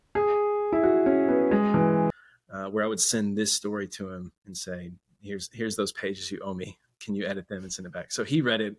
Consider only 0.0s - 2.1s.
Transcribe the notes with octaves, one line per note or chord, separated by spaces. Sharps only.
G#4
E4
F#4
C#4
B3
G#3
E3